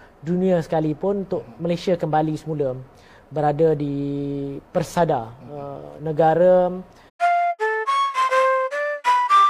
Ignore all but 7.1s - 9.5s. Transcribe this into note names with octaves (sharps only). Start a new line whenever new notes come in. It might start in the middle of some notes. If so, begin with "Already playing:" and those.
F5
A4
C#6
C6
C5
D5
B5
D6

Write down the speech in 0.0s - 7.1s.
dunia sekalipun untuk Malaysia kembali semula berada di persada uh, negara